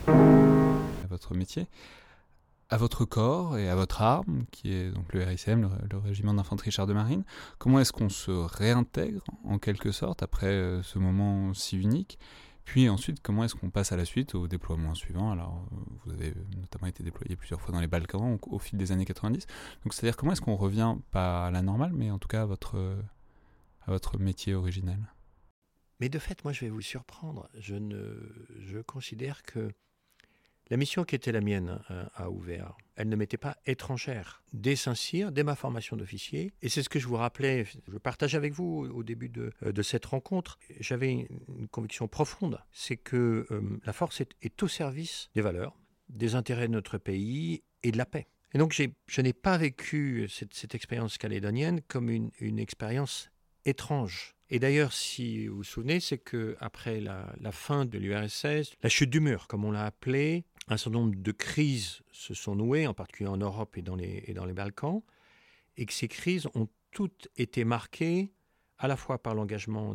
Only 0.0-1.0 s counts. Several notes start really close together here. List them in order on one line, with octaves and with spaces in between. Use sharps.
D#3 C3 G#3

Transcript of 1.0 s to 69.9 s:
à votre métier, à votre corps et à votre arme, qui est donc le RICM, le, le régiment d'infanterie char de marine, comment est-ce qu'on se réintègre en quelque sorte après ce moment si unique? Puis ensuite, comment est-ce qu'on passe à la suite au déploiement suivant? Alors, euh, vous avez notamment été déployé plusieurs fois dans les Balkans au, fil des années 90. Donc, c'est-à-dire comment est-ce qu'on revient, pas à la normale, mais en tout cas à votre, à votre métier originel? Mais de fait, moi, je vais vous surprendre. Je, ne, je considère que la mission qui était la mienne euh, à UVA, elle ne m'était pas étrangère. Dès Saint-Cyr, dès ma formation d'officier, et c'est ce que je vous rappelais, je partage avec vous au début de, euh, cette rencontre, j'avais une conviction profonde, c'est que euh, la force est, au service des valeurs, des intérêts de notre pays et de la paix. Et donc je n'ai pas vécu cette, expérience calédonienne comme une, expérience étrange. Et d'ailleurs, si vous vous souvenez, c'est que après la fin de l'URSS, la chute du mur, comme on l'a appelé, un certain nombre de crises se sont nouées, en particulier en Europe et dans les, Balkans, et que ces crises ont toutes été marquées à la fois par l'engagement